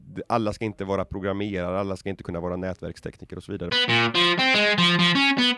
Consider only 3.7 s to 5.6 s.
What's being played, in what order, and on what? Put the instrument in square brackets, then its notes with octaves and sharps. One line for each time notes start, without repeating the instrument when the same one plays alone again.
[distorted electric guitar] B3
A#2
F3
C4
G#3
F3
F3
C#4
B3